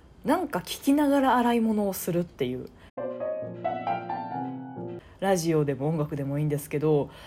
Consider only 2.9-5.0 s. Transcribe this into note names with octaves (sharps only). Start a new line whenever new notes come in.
B2 C5 D5
C#5 D#5
A#2 F3
E5 F#5
A#2 F3 F5 G5
G5 A5
C3 E3 F#5 G#5
A#2 F3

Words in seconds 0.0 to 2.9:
なんか聞きながら洗い物をするっていう。